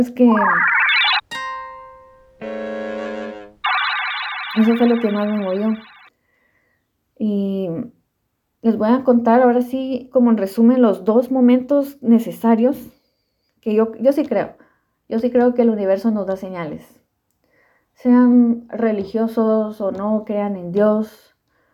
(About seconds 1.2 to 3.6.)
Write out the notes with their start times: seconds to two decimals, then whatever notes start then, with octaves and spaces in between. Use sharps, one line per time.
1.31 C5 A#5
2.42 G#2 A3 C#5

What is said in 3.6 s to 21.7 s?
eso fue lo que más me movió. Y les voy a contar ahora sí, como en resumen, los dos momentos necesarios que yo, yo sí creo, yo sí creo que el universo nos da señales. Sean religiosos o no, crean en Dios,